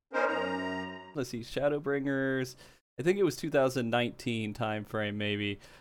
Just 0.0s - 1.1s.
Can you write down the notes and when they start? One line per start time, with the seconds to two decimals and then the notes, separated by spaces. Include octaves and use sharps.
0.13 B3 C#4 D#4 A#4 C5
0.28 F#2 A#5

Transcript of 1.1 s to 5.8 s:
Let's see, Shadowbringers. I think it was 2019 time frame, maybe.